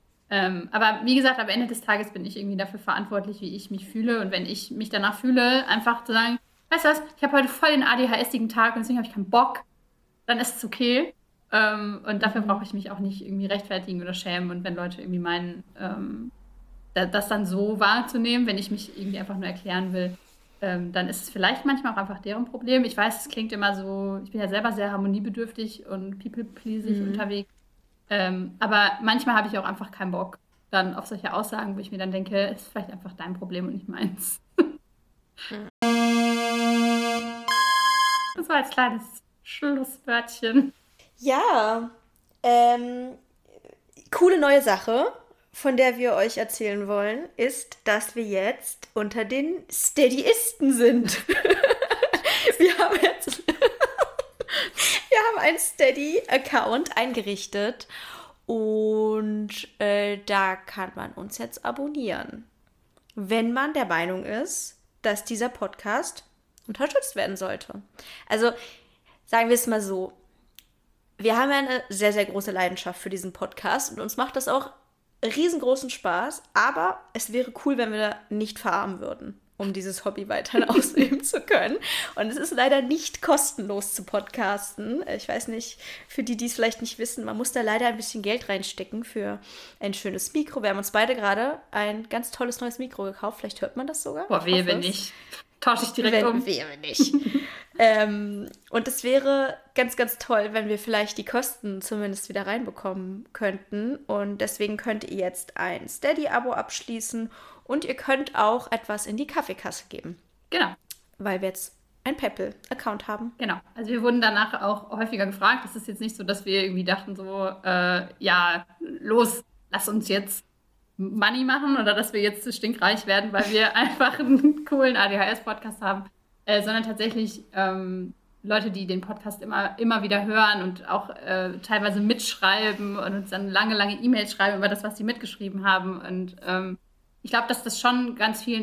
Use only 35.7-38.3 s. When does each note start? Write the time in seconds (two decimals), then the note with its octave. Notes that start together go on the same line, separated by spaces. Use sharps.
35.82 A#3
37.48 C6 G#6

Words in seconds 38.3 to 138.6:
Das war als kleines Schlusswörtchen. Ja, ähm, coole neue Sache, von der wir euch erzählen wollen, ist, dass wir jetzt unter den Steadyisten sind. wir haben jetzt wir haben einen Steady-Account eingerichtet und äh, da kann man uns jetzt abonnieren, wenn man der Meinung ist, dass dieser Podcast unterstützt werden sollte. Also sagen wir es mal so, wir haben eine sehr, sehr große Leidenschaft für diesen Podcast und uns macht das auch riesengroßen Spaß, aber es wäre cool, wenn wir da nicht verarmen würden um dieses Hobby weiterhin ausüben zu können. Und es ist leider nicht kostenlos zu podcasten. Ich weiß nicht, für die, die es vielleicht nicht wissen, man muss da leider ein bisschen Geld reinstecken für ein schönes Mikro. Wir haben uns beide gerade ein ganz tolles neues Mikro gekauft. Vielleicht hört man das sogar. Boah, wehe, wenn nicht. Tausche ich direkt wenn, um. Wehe, wenn nicht. ähm, und es wäre ganz, ganz toll, wenn wir vielleicht die Kosten zumindest wieder reinbekommen könnten. Und deswegen könnt ihr jetzt ein Steady-Abo abschließen und ihr könnt auch etwas in die Kaffeekasse geben. Genau. Weil wir jetzt ein PayPal-Account haben. Genau. Also wir wurden danach auch häufiger gefragt. Es ist jetzt nicht so, dass wir irgendwie dachten so, äh, ja, los, lass uns jetzt Money machen oder dass wir jetzt stinkreich werden, weil wir einfach einen coolen ADHS-Podcast haben, äh, sondern tatsächlich ähm, Leute, die den Podcast immer, immer wieder hören und auch äh, teilweise mitschreiben und uns dann lange, lange E-Mails schreiben über das, was sie mitgeschrieben haben. Und ähm, ich glaube, dass das schon ganz vielen